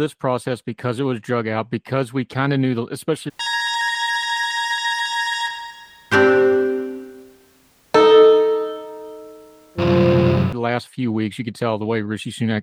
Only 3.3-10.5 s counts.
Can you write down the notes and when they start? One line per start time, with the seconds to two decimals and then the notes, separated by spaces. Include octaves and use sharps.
3.39 A#5 G#6 A#6
6.11 C4 D4 G4 C5
7.94 D#4 A4
9.78 C2 F#2 F3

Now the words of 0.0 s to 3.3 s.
this process, because it was drug out, because we kind of knew, the, especially